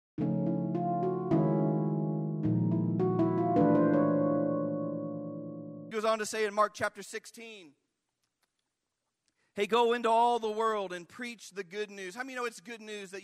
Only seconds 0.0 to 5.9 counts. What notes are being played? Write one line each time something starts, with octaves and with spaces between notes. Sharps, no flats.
C#3 F3 A3 C#4 D#4
E4
F4
F#4
D#3 G#3 C#4 E4
A#2 F3 G#3 D#4
E4
F#4
E4
F4
E3 A3 D4 B4
C5
C#5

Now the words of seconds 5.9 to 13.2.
goes on to say in Mark chapter 16, Hey, go into all the world and preach the good news. How many know it's good news that